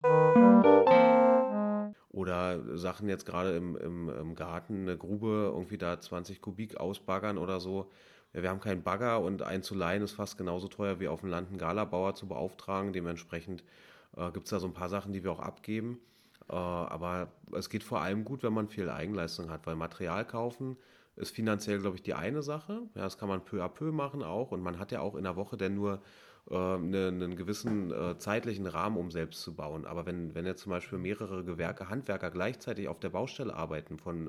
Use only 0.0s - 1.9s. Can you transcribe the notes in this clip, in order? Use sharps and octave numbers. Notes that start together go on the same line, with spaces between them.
D#3 B4
G3 A#3
G2 D4 A#4
A#3 C4 C5 A5
G#3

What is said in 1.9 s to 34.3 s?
oder Sachen jetzt gerade im, im, im Garten, eine Grube, irgendwie da 20 Kubik ausbaggern oder so ja, wir haben keinen Bagger und ein zu leihen ist fast genauso teuer wie auf dem Land einen Galabauer zu beauftragen. Dementsprechend äh, gibt es da so ein paar Sachen, die wir auch abgeben. Äh, aber es geht vor allem gut, wenn man viel Eigenleistung hat, weil Material kaufen ist finanziell, glaube ich, die eine Sache. Ja, das kann man peu à peu machen auch. Und man hat ja auch in der Woche denn nur äh, eine, einen gewissen äh, zeitlichen Rahmen, um selbst zu bauen. Aber wenn, wenn jetzt zum Beispiel mehrere Gewerke, Handwerker gleichzeitig auf der Baustelle arbeiten, von